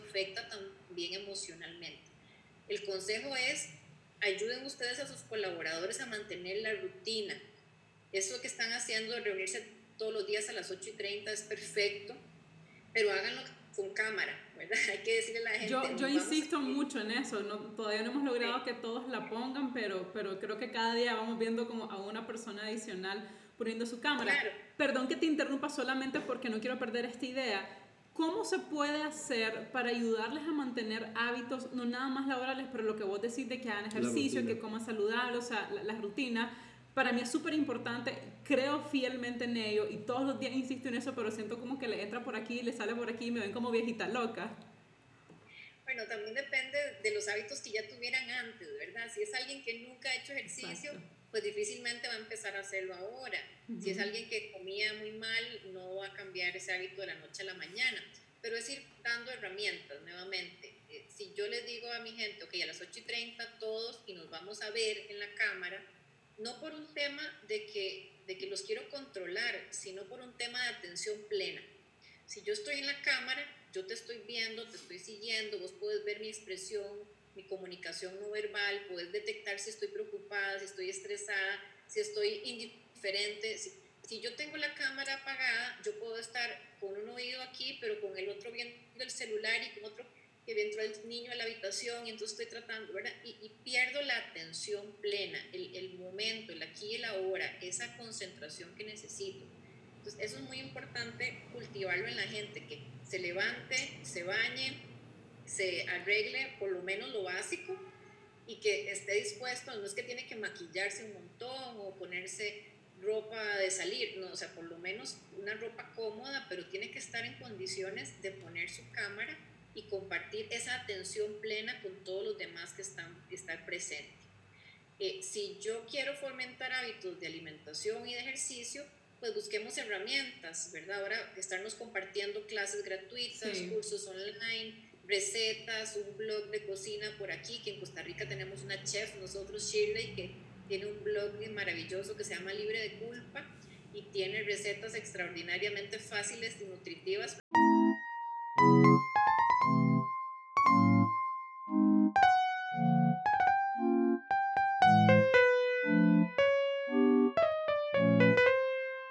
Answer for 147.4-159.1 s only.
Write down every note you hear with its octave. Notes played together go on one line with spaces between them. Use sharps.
A3 C4 E4 A#5
C#3 F#3 B3 E4 G#4 B5
C6
G#5
A5
A#5
B5
C3 E3 A3 C4 C6
C#6
A2 F#3 A#3 C#4 C6
G#3 C4 D#4
G5
F#5
D3 F3 A#3
G#5
G5
F#5
G5
A#3 C#4 F4
G5
G5
A2 E3 G#3 F#5
C5
B4
F3 A3 D4
C#5
B3 D4 G4
E5
D#5
D5
A#2 F3 A3 C#4 C#5
B4
B4
C5